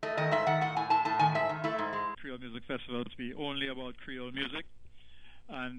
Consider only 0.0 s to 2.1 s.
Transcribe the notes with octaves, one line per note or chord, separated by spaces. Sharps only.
A3 D#5
D#3 D#5
G#2 E5
D#3 F#5
A2 F#5
A2 G#5
A2 A5
A2 A5
D#3 G#5
G#2 E5
D#3
A3 E4
G#2
G#3